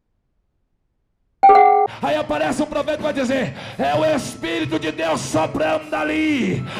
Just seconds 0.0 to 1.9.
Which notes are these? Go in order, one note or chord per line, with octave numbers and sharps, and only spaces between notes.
G5
G#4
F#5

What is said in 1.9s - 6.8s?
Aí aparece um profeta vai dizer: é o Espírito de Deus soprando ali,